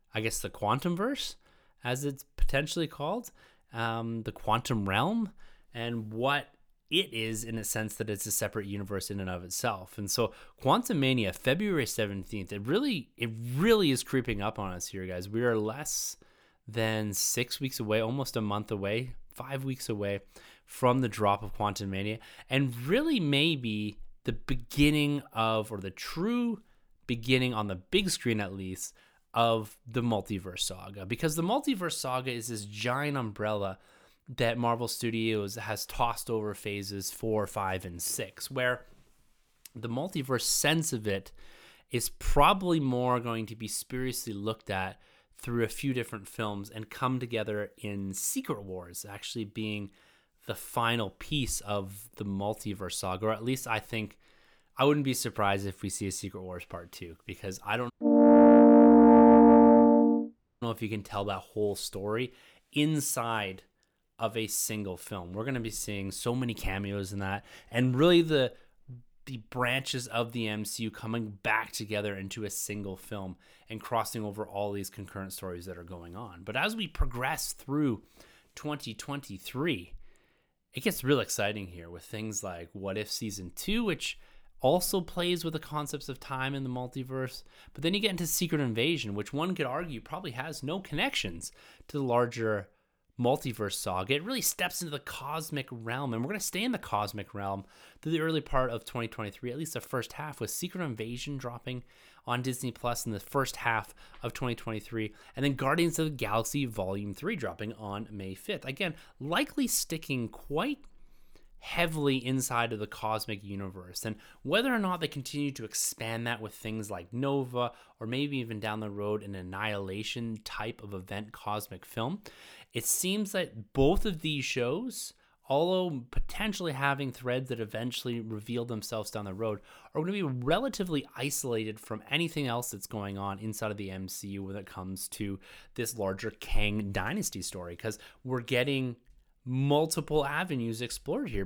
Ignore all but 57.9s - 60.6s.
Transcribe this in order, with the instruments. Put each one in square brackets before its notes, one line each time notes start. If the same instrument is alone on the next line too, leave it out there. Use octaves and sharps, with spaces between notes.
[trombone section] A#3 D4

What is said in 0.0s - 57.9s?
I guess the Quantumverse, as it's potentially called, um, the Quantum Realm, and what it is in a sense that it's a separate universe in and of itself. And so Quantumania, February 17th, it really it really is creeping up on us here, guys. We are less than six weeks away, almost a month away, five weeks away from the drop of Quantumania, and really maybe the beginning of or the true beginning on the big screen at least of the multiverse saga. Because the multiverse saga is this giant umbrella that Marvel Studios has tossed over phases four, five, and six, where the multiverse sense of it is probably more going to be spuriously looked at through a few different films and come together in Secret Wars, actually being the final piece of the multiverse saga, or at least I think I wouldn't be surprised if we see a Secret Wars part two, because I don't